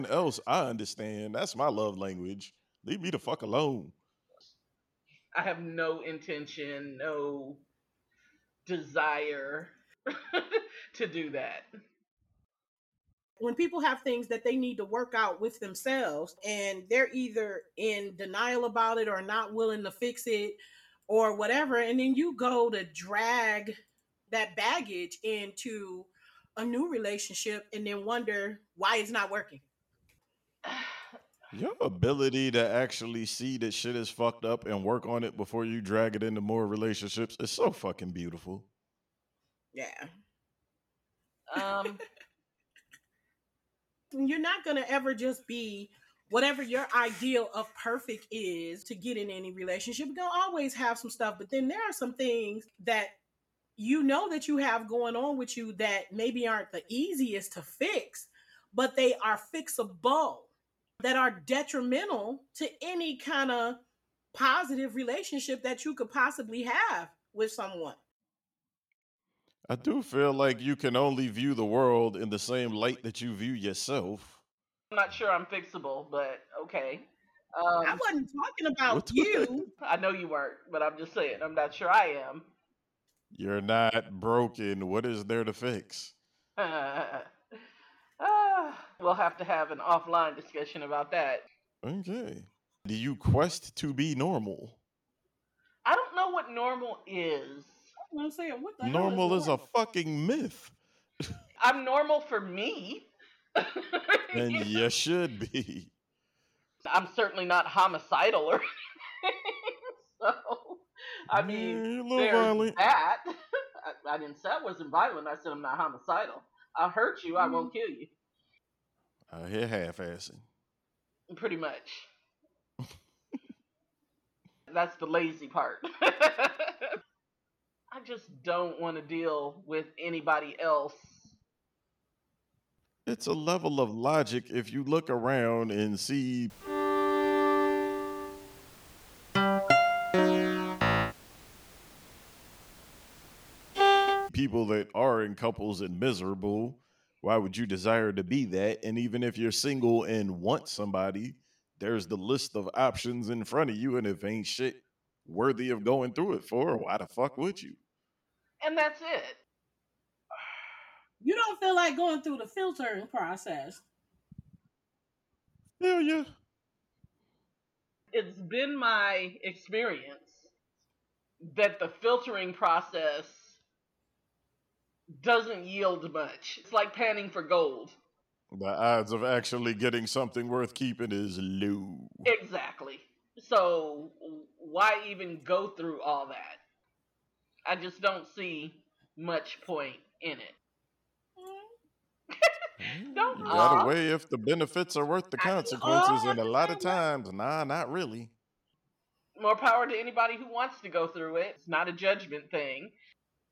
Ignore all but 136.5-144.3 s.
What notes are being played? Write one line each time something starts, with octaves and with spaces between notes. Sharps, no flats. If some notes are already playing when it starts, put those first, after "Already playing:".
D4 G4
G3
F5
F#3 D#4
A1
G4